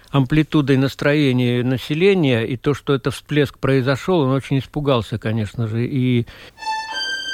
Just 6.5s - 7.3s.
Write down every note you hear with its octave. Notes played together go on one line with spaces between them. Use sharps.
A5
G6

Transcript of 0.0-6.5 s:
амплитудой настроения населения, и то, что это всплеск произошел, он очень испугался, конечно же, и,